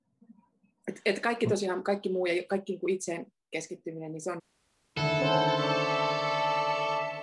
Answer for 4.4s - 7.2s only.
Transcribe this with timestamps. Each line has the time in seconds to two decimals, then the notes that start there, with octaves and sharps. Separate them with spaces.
4.97 D3 D#3 E4 A4 F#5
5.20 C#4 C5
5.58 D5 E5 C#6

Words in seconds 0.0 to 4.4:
että et kaikki tosiaan, kaikki muu ja kaikki niin kuin itseen keskittyminen, niin se on